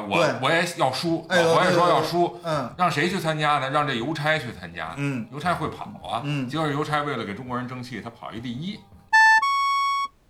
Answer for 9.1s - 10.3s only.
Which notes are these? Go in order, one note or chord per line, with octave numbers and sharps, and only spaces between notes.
A5
C#6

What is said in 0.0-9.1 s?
我我也要输，哎老婆也说要输，嗯让谁去参加呢？让这邮差去参加。嗯邮差会跑啊，嗯结果邮差为了给中国人争气，他跑一第一，